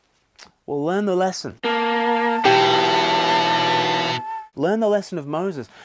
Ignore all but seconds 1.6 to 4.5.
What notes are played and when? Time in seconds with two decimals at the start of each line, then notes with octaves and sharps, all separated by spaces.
1.65 A#3 A5
2.45 B2 E3 F#3 G4